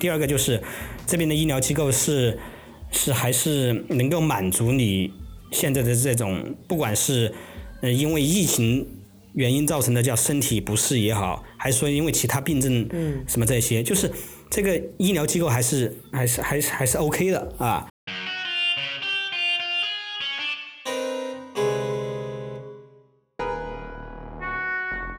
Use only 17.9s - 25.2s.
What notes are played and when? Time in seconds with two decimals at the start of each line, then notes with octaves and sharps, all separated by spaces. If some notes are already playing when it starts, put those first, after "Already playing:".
18.08 F#2
18.27 F#4
18.45 F4
18.77 C#3
19.03 G4
19.33 F4
19.60 F4
19.83 G#4
20.21 C#4
20.39 D4
20.86 C4 D4 D#4 A#4 B4
21.55 C2 D3 G#3 G#4 B4
23.39 D#1 G#4 A#4 B4
24.42 F#4
24.91 F1